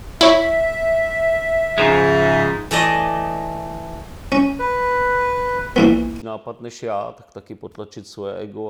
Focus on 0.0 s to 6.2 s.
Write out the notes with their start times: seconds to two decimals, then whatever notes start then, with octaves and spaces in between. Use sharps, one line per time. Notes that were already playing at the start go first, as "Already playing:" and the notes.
0.21 E4 C#5 E5
1.78 G#2 C#3 F3 G#3
2.71 E3 A3 D5 D#5
4.32 C#4
4.59 B4
5.76 A#1 E3 B3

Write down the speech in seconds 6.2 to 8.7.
nápad než já, tak taky potlačit svoje ego